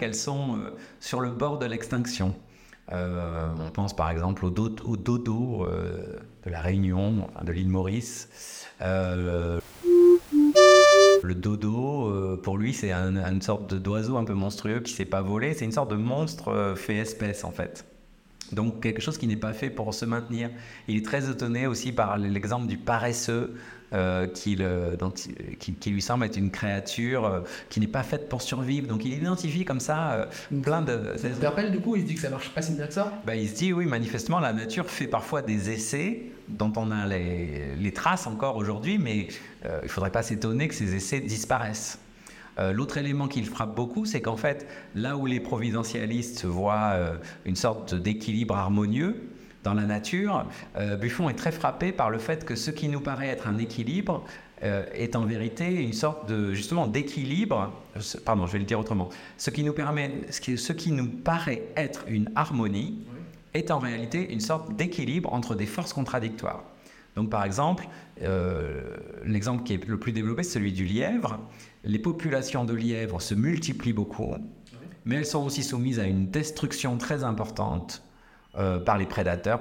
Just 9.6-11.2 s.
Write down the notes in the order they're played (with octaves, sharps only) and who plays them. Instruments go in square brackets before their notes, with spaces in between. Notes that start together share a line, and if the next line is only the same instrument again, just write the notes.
[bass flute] F4
D4
[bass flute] F#4 [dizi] D5
[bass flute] G4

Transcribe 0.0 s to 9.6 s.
qu'elles sont euh, sur le bord de l'extinction. Euh, on pense par exemple au, dodo de la Réunion, de l'île Maurice. Euh,